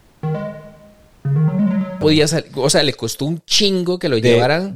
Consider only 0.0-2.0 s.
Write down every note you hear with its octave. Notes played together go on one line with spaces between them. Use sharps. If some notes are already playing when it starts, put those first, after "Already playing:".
D#3
G#3
C#3
D#3
F#3
G#3
F#3
F#3